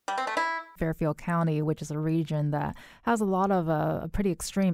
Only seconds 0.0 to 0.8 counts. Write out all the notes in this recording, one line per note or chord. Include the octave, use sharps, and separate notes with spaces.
G3
C4
A3
E4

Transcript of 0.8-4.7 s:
Fairfield County, which is a region that has a lot of uh, a pretty extreme